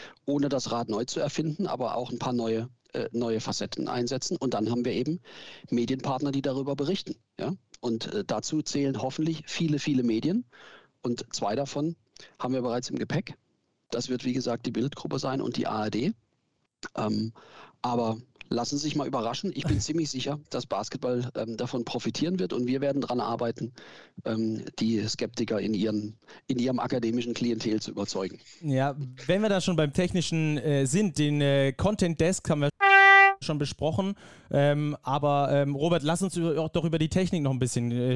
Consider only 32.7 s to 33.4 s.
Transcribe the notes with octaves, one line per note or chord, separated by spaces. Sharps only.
G4